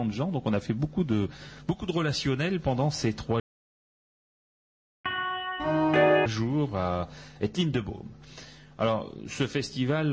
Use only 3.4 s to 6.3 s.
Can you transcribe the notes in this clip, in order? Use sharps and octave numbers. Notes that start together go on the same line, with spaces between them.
F#4
D#3 D#4
F#4 G#4 D5